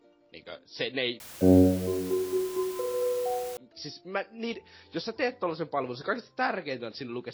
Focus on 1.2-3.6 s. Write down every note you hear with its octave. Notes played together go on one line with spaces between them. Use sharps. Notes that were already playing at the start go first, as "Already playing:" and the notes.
F#2 C#5
C#5
F#4
F#4
F#4
F#4
B4
B4
F#5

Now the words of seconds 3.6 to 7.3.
siis mä, niin, jos sä teet tollasen palvelun, se kaikista tärkeintä on, että siinä lukee